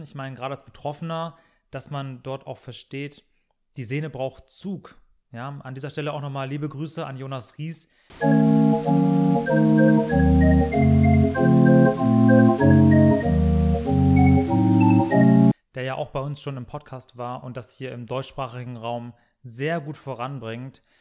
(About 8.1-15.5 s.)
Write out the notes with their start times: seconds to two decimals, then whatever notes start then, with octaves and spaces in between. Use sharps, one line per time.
8.21 D#3 A3 C#4 C#5
8.84 D#3 F#3 A#3 C#4
9.47 D#3 A3 D#4 C5
9.78 C5
10.09 D#2 D#3 F#3 C4 C#5
10.41 D#5
10.72 F2 C#3 A3 F5
11.04 F5
11.35 C#3 F3 A3 C4 F4 C5
11.66 C5
11.98 A#2 A3 C4 F4
12.29 C5
12.60 F#2 C#3 A3 D#4 C#5
12.92 D#5
13.23 D#2 D#3 F#3 A#3
13.86 F2 C#3 F#3 C4
14.17 F#5
14.49 A2 F#3 C4 D#4
14.80 A5
15.11 C3 F#3 A3 C#4 D#5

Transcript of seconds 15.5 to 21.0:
der ja auch bei uns schon im Podcast war und das hier im deutschsprachigen Raum sehr gut voranbringt,